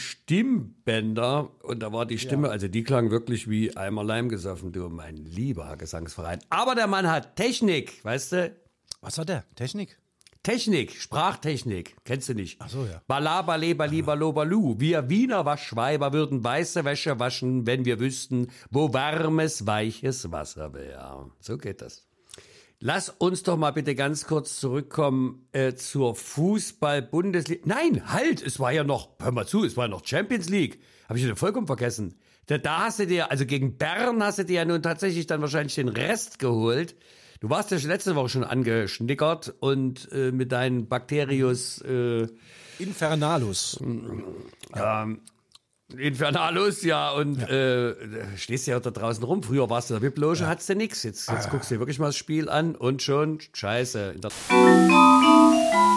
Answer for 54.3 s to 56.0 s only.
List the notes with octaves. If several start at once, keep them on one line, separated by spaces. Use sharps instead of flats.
F#3 B3 C#4 F#4 B4 A5
F#3 E4
C4 D5 A5 B5 D#6
B3 C#4 D#4 E5 A5 B5
E5 F5
G#3 F4 B5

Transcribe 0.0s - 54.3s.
Stimmbänder und da war die Stimme, also die klang wirklich wie einmal Leim gesoffen, du mein lieber Gesangsverein. Aber der Mann hat Technik, weißt du? Was hat der? Technik? Technik, Sprachtechnik, kennst du nicht? Ach so, ja. Bala, bale, bali, balo, balu. Wir Wiener Waschweiber würden weiße Wäsche waschen, wenn wir wüssten, wo warmes, weiches Wasser wäre. So geht das. Lass uns doch mal bitte ganz kurz zurückkommen äh, zur Fußball-Bundesliga. Nein, halt, es war ja noch, hör mal zu, es war noch Champions League. Habe ich wieder vollkommen vergessen. Da, da hast du dir, also gegen Bern hast du dir ja nun tatsächlich dann wahrscheinlich den Rest geholt. Du warst ja schon letzte Woche schon angeschnickert und äh, mit deinen Bakterius äh, Infernalus. Infernalus, ja, und Äh, stehst ja auch da draußen rum. Früher warst du in der VIP-Loge, hattest du nix. Jetzt, jetzt guckst du dir wirklich mal das Spiel an und schon scheiße in der